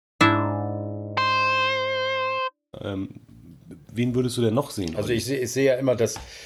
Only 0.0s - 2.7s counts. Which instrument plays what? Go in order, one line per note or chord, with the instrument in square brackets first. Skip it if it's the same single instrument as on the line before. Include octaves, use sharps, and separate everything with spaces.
[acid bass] G#2 [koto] D4 E4 E5
[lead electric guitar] C5